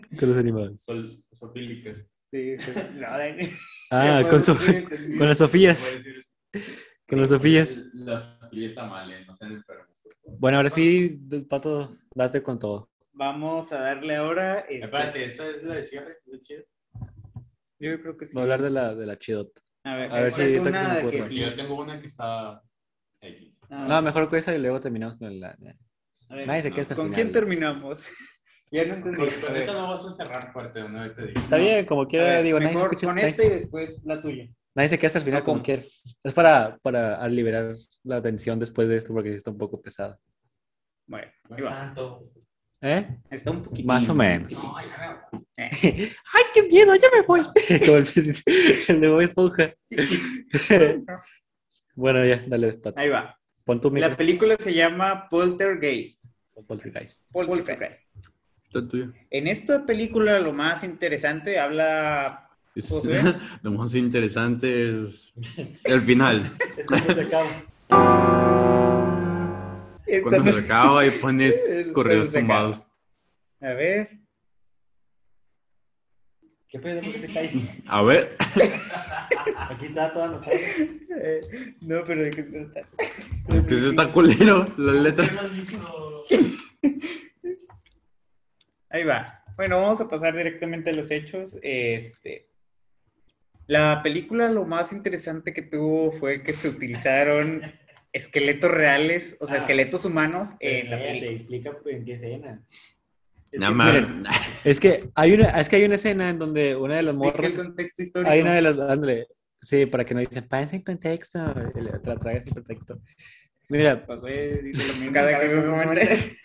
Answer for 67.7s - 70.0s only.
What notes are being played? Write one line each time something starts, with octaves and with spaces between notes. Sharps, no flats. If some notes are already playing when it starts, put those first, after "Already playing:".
G1 B2 F3 C#4 F#4 G4 B4 D6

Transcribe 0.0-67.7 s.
con los animales. Sol, sofílicas. Sí, sí. No, de- Ah, con, su, con las Sofías, con las Sofías. Las sofías tamales, no sean enfermos. por favor. Bueno, ahora sí, Pato, date con todo. Vamos a darle ahora. este, Espérate, ¿esa es la de cierre? Yo creo que sí. Voy a hablar de la, de la chidota. A ver, a ver si que se me que sí. yo tengo una que está X. Ah, No, mejor con esa y luego terminamos con la... a ver, Nadie se no. queda hasta el ¿Con final. quién terminamos? ya no entendí. Con, esta no vas a cerrar fuerte, una vez te digo. Está bien, como quiera, digo, nadie mejor escucha- con nadie- este y después la tuya. Nadie se queda hasta el final No, como ¿cómo? quiera. Es para, para liberar la tensión después de esto porque sí está un poco pesado. Bueno, ahí No va. tanto. ¿Eh? Está un poquito. Más o menos. No, ya veo. ¡Ay, qué miedo! ¡Ya me voy! Como el, el de Bob Esponja. bueno, ya, dale, Pato. Ahí va. Pon tu. La película se llama Poltergeist. Poltergeist. Poltergeist. Está tuyo. En esta película lo más interesante habla... Es- lo más interesante es el final. Es cuando se acaba.